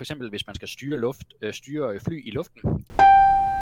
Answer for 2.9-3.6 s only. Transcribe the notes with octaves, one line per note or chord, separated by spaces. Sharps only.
G5